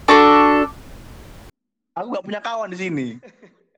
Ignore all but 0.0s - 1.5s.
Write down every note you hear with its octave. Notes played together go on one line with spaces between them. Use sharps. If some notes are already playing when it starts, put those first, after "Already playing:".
D4 F#4 A4 D6